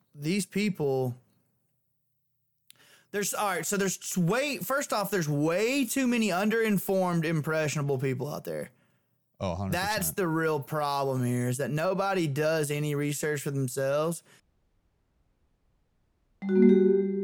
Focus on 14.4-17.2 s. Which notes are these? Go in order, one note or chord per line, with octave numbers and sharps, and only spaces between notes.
G3
F#4
A#3
G3
G4